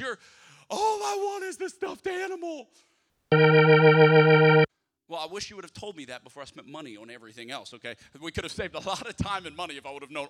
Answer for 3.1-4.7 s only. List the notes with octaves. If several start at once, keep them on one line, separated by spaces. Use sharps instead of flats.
D#3 A#4 G5